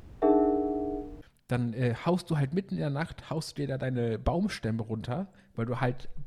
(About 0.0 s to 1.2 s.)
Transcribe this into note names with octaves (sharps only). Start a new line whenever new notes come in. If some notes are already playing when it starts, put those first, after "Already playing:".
D4 D#4 G#4 A#4 E5 F#5